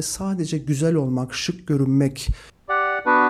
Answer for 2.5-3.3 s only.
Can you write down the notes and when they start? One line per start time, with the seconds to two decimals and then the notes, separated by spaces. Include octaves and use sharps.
2.69 G4 D5 F#5
3.06 B3 D4 F#4 B4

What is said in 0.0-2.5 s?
sadece güzel olmak, şık görünmek